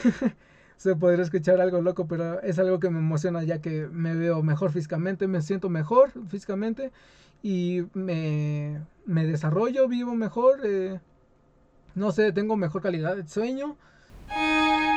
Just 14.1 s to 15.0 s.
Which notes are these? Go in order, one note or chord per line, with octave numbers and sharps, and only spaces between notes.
D#4 G#5